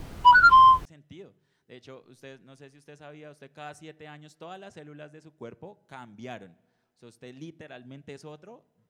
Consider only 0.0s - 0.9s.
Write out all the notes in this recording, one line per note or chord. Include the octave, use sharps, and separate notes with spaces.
B5
F#6
F6
C6